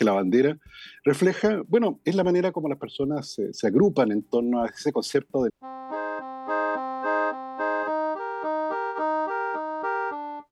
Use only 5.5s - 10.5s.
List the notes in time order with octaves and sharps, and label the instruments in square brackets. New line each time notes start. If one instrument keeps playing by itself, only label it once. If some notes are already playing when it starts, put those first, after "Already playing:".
[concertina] C4
D#4 G#4 C5
C4
D#4 G#4 C5
C4
D#4 G#4 C5
C4
D#4 G#4 C5
D#4
G4 A#4
D#4
G4 A#4
D#4
G4 A#4
D#4
G4 A#4
D4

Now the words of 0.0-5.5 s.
la bandera refleja, bueno, es la manera como las personas se, agrupan en torno a ese concepto de